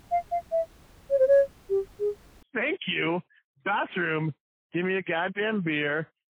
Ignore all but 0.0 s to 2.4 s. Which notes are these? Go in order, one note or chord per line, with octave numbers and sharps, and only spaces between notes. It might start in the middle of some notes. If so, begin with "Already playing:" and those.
F5
F5
E5
C#5
C5
C#5
G4
G#4